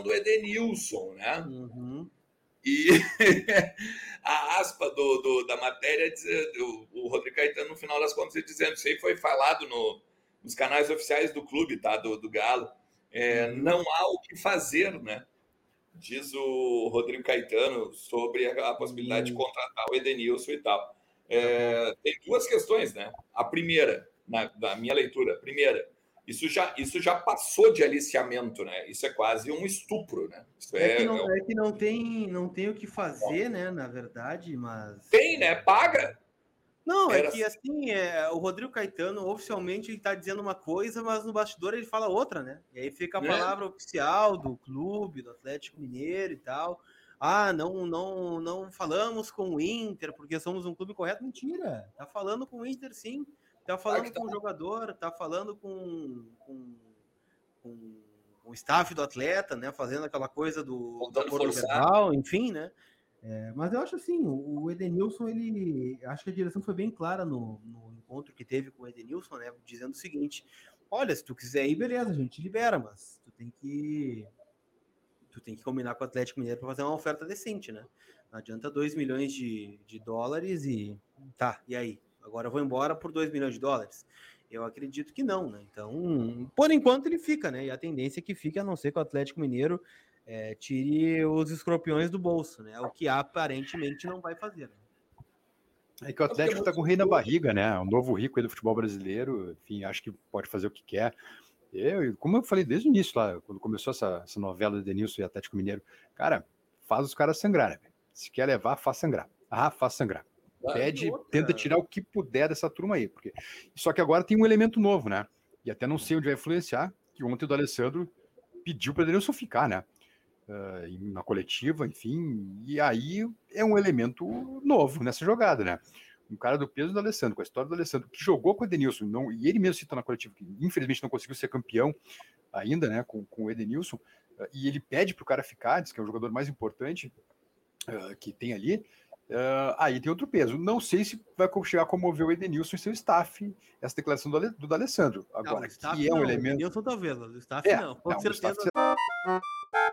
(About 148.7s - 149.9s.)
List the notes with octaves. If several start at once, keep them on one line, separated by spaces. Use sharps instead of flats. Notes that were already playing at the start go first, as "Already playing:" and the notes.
C4 D#4 D5 D6
A#5 B5
F5
F#3 F#4
D6
A4 F5 G5 G#5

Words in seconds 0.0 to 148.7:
do Edenilson, né? Uhum. E a aspa do, do, da matéria, o Rodrigo Caetano, no final das contas, dizendo isso aí foi falado no, nos canais oficiais do clube, tá? Do, do Galo. É, uhum. Não há o que fazer, né? Diz o Rodrigo Caetano sobre a, a possibilidade uhum. de contratar o Edenilson e tal. É, tem duas questões, né? A primeira, na, na minha leitura. Primeira, isso já, isso já passou de aliciamento, né? Isso é quase um estupro, né? É, é, que, não, é, é que não tem, não tem o que fazer, né? Na verdade, mas. Tem, né? Paga. Não, é Era... é que assim, é, o Rodrigo Caetano oficialmente está dizendo uma coisa, mas no bastidor ele fala outra, né? E aí fica a né? palavra oficial do clube, do Atlético Mineiro e tal. Ah, não, não, não falamos com o Inter porque somos um clube correto. Mentira, tá falando com o Inter sim. Tá falando tá. com o jogador, tá falando com, com, com, o staff do atleta, né? Fazendo aquela coisa do, do acordo verbal, enfim, né? É, mas eu acho assim, o Edenilson, ele. Acho que a direção foi bem clara no, no encontro que teve com o Edenilson, né? Dizendo o seguinte: olha, se tu quiser ir, beleza, a gente libera, mas tu tem que. Tu tem que combinar com o Atlético Mineiro para fazer uma oferta decente, né? Não adianta 2 milhões de, de dólares e. Tá, e aí? Agora eu vou embora por 2 milhões de dólares? Eu acredito que não, né? Então, por enquanto ele fica, né? E a tendência é que fique, a não ser que o Atlético Mineiro é, tire os escorpiões do bolso, né? O que aparentemente não vai fazer. Né? É que o Atlético está com o rei na barriga, né? O novo rico aí do futebol brasileiro, enfim, acho que pode fazer o que quer. Eu, como eu falei desde o início lá, quando começou essa, essa novela de Denilson e Atlético Mineiro, cara, faz os caras sangrar, né? Se quer levar, faz sangrar. Ah, faz sangrar. Pede, tenta tirar o que puder dessa turma aí. Porque... Só que agora tem um elemento novo, né? E até não sei onde vai influenciar, que ontem o do Alessandro pediu para Denilson ficar, né? Uh, na coletiva, enfim, e aí é um elemento novo nessa jogada, né? Um cara do peso do Alessandro, com a história do Alessandro, que jogou com o Edenilson, não, e ele mesmo citou na coletiva que infelizmente não conseguiu ser campeão ainda, né, com, com o Edenilson, uh, e ele pede para o cara ficar, diz que é o jogador mais importante uh, que tem ali, Uh, aí tem outro peso. Não sei se vai chegar a comover o Edenilson e seu staff, essa declaração do, do D'Alessandro. Agora, não, que é um não, elemento. Edenilson talvez, o staff é, não, com não, certeza staff,